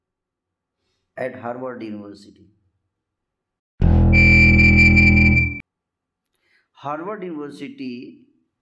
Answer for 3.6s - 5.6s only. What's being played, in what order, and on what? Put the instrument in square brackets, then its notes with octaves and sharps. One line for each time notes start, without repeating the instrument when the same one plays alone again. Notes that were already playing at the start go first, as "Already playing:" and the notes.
[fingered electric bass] E1
[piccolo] D7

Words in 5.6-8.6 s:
Harvard university